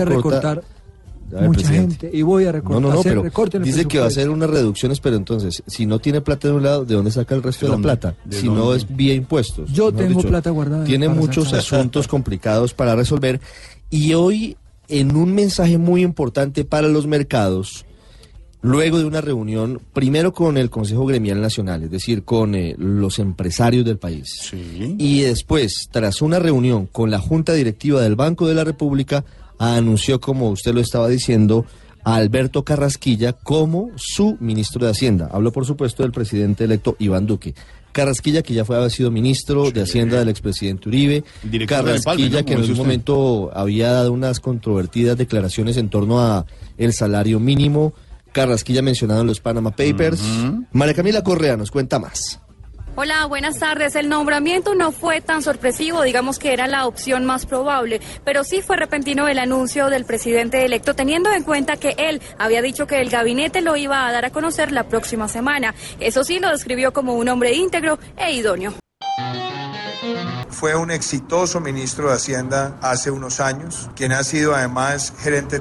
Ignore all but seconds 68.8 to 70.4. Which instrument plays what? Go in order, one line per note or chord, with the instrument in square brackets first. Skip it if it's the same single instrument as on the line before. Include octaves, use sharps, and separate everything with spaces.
[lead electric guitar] G5
B2
F#4
C#3
G#3
C5
A#3
F3
B2